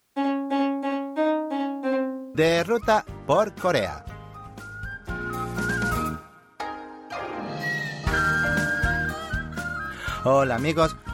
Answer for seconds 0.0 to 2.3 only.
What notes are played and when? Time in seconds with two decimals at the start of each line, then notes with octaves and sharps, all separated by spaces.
0.17 C#4
0.51 C#4
0.83 C#4
1.16 D#4
1.51 C#4
1.83 C4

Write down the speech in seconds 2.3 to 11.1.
de ruta por Corea. Hola amigos,